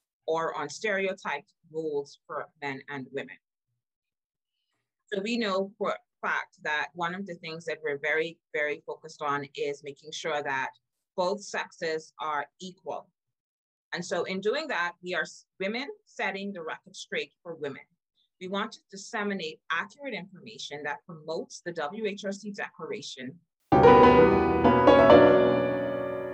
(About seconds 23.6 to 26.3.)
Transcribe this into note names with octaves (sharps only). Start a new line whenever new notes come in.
C#2 B2 G3 C#4 G4
A#4
B3 B4
B3 B4
E2 B2 G3
B2 A#3 B3 C#4 B4
C#4 C#5
E5
B2 F#3 A#3 C#4 D4 D5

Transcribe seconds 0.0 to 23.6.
or on stereotyped roles for men and women. So we know for fact that one of the things that we're very, very focused on is making sure that both sexes are equal. And so in doing that, we are women setting the record straight for women. We want to disseminate accurate information that promotes the WHRC declaration